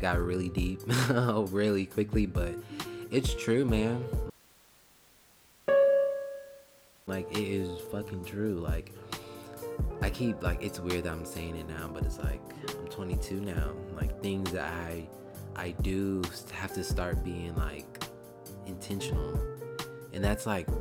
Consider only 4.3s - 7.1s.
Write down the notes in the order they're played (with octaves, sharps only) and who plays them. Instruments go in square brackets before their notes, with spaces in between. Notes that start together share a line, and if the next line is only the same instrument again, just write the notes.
[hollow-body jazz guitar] C#5 D5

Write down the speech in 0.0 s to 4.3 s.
got really deep really quickly, but it's true, man.